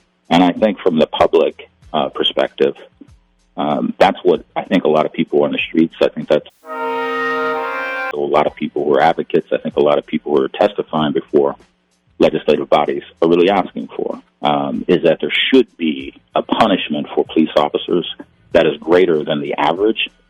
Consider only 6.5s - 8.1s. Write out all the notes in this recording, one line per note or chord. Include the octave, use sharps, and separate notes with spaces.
C4 D#4 A#4 D#5
C#4 F4 C5 G5